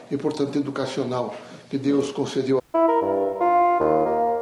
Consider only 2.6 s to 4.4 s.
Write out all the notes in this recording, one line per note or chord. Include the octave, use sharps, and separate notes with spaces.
E4
A#4
G2
F4
D#2
A#3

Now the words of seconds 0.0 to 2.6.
e, portanto, educacional que Deus concedeu